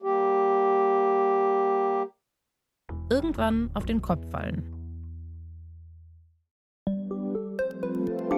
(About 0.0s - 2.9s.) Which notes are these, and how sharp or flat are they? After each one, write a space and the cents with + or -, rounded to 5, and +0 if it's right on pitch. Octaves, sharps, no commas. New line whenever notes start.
G3 -5 A#3 +0 G4 +0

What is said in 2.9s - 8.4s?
irgendwann auf den Kopf fallen.